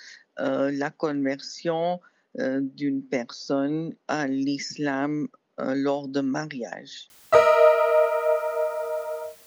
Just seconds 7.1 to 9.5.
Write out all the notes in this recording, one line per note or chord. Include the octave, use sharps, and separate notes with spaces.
A#4 D#5 E5